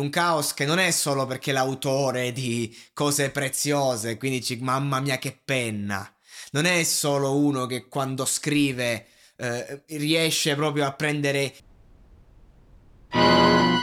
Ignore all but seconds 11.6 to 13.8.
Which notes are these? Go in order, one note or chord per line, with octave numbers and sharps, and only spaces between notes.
E2 B2 F3 G#3 B5 C6 F#6